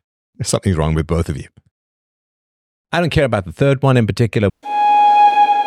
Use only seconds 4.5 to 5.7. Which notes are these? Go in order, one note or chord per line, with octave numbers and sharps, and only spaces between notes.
G#5